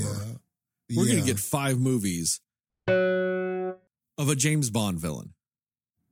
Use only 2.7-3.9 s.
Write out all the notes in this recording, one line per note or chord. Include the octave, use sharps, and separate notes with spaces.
F#3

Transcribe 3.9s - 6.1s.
of a James Bond villain.